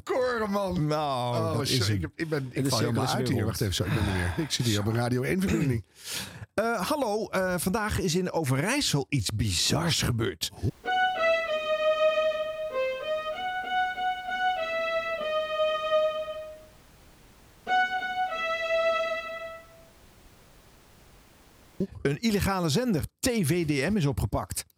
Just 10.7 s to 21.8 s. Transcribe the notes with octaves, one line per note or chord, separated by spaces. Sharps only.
F#5
E5
D#5
C5
D#5
F#5
F#5
F#5
F#5
E5
D#5
F#5
F#5
E5